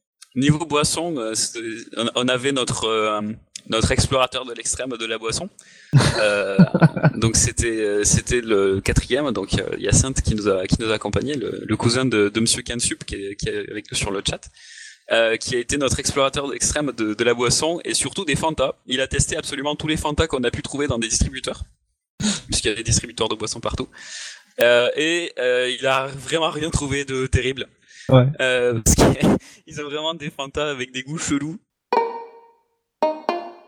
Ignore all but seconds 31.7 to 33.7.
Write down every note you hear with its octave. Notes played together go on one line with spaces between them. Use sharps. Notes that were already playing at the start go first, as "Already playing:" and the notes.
B4
A#4
D#4
F4